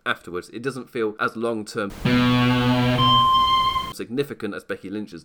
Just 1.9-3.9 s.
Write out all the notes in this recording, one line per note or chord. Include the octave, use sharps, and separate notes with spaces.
B2
C6